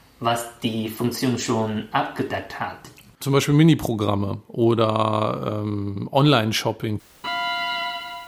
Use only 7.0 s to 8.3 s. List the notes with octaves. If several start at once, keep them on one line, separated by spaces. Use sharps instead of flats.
F5 B5